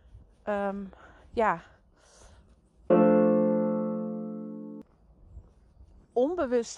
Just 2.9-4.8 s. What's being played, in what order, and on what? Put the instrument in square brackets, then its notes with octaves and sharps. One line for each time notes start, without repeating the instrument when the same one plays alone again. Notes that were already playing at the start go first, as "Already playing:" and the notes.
Already playing: [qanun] F3 A3 D4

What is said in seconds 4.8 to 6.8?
onbewust